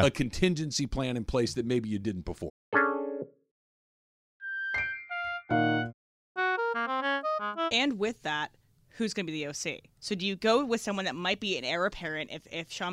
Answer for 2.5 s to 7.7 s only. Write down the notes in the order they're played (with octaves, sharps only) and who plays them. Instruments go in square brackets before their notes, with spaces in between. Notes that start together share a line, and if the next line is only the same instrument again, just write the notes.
[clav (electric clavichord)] C#4 D4 G#4 A4
[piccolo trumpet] G6
[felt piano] C7 D7
[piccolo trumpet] F5
[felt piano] A#2 F5 [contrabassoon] D#3 [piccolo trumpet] F#5
[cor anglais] F#4
A#4
A#3
C4
C#4
D#5
G#3
E4